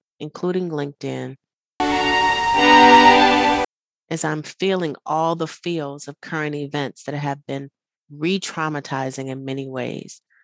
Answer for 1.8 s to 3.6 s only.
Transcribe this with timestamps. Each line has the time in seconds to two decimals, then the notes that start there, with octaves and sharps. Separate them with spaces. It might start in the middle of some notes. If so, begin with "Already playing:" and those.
Already playing: D4 F#4 A4
1.92 A#5
2.54 B3 D4 G4 A#5
3.17 A5